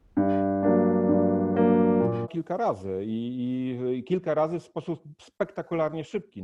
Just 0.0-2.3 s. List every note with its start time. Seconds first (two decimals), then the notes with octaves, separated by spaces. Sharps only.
0.17 G2
0.63 F#3 A#3 D4
1.09 G2
1.54 F#3 A#3 D4
2.00 A#2